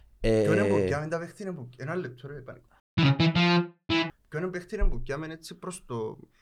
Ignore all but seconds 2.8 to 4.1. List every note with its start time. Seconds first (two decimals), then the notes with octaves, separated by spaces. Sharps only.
2.98 E3
3.03 C#3
3.20 E3
3.35 F3
3.90 E3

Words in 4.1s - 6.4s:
Ποιο είναι παίχτη είναι που πιάμε έτσι προς το...